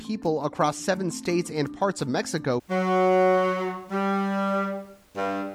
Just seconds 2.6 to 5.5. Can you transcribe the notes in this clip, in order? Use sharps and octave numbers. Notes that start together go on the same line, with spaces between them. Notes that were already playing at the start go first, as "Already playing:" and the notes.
F#3
G3
G2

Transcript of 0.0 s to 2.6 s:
people across seven states and parts of Mexico